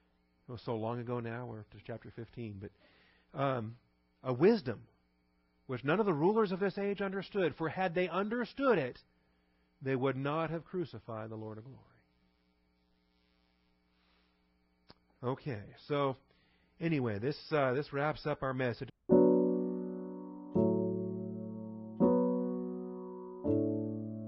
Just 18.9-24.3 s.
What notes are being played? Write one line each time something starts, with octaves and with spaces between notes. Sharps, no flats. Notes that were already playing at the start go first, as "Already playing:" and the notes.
F#3 B3 D4 F#4
A2 F#3 A3
F#3 B3 F#4
A2 A3 D4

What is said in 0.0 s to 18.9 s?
It was so long ago now, we're up to chapter 15. But um, a wisdom which none of the rulers of this age understood, for had they understood it, they would not have crucified the Lord of glory. Okay, so anyway, this uh, this wraps up our message.